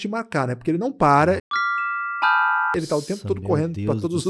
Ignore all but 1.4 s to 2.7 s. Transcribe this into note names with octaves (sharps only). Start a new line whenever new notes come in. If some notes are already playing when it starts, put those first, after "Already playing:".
D6 F6 B6
E7
G#5 A5 B5 D#6 F6 G6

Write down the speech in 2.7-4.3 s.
ele tá o tempo Nossa, todo correndo para todos do